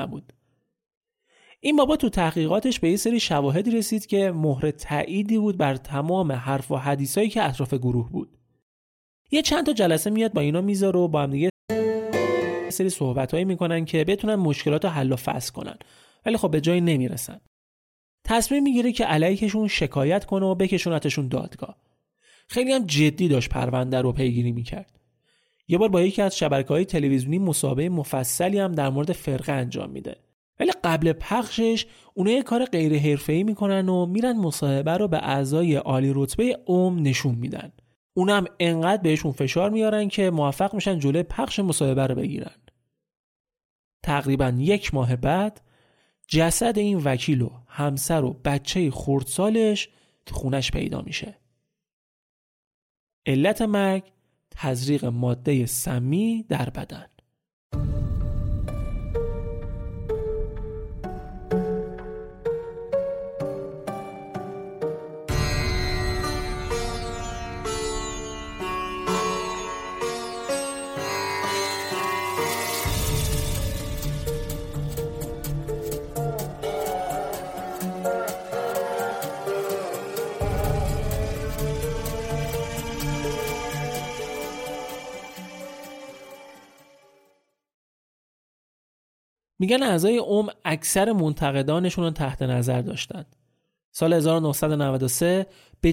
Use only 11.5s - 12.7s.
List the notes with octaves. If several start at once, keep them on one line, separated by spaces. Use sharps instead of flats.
A3
F4 F#4 B4 D5
F3